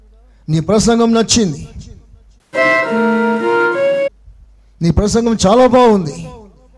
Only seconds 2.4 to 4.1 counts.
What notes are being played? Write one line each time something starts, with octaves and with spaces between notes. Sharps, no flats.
C5 E5
A3 A#4
F4 A#4
C#5